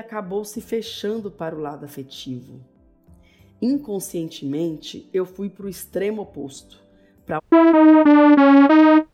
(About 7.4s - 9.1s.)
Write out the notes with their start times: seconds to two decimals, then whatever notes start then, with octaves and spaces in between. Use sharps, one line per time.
7.52 E4
7.73 D#4
8.05 D4
8.37 C#4
8.69 D#4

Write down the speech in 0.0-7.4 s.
acabou se fechando para o lado afetivo. Inconscientemente, eu fui para o extremo oposto, para